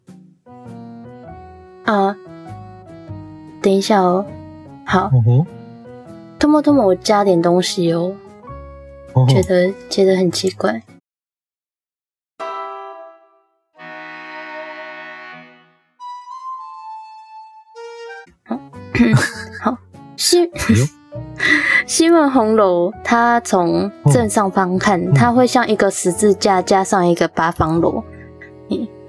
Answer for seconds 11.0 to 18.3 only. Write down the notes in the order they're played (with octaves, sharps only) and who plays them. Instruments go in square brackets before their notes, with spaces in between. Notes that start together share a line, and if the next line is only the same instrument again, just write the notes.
[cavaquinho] E4 G4 E5
[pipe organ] E3 B3 F#4 [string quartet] D#4
[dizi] B5
C6
A5
A#4
G5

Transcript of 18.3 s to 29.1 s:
好，好，西哟西门红楼，它从正上方看，它会像一个十字架加上一个八方楼。